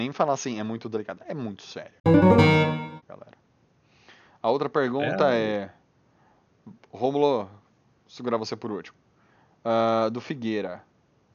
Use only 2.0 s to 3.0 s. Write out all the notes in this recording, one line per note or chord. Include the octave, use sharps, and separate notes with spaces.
E3
D4
F#3
A#3
D#3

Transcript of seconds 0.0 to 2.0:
nem falar assim, é muito delicado, é muito sério,